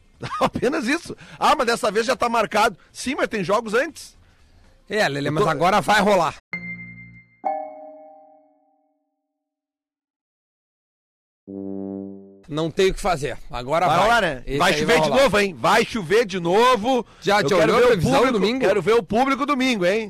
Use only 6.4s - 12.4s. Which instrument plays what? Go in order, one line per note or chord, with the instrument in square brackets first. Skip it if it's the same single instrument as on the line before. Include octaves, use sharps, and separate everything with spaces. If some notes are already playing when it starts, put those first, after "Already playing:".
[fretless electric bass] A#1 F3 [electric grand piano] C7
[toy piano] C#4 D4 D#5 G5
[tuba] G2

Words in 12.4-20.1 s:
Não tem o que fazer. Agora vai. Vai rolar, né? Esse vai chover de rolar. novo, hein? Vai chover de novo. Já te olhou a o previsão público, domingo? Quero ver o público domingo, hein?